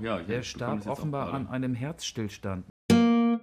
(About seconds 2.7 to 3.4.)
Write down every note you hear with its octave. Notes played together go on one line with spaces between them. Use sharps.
A#3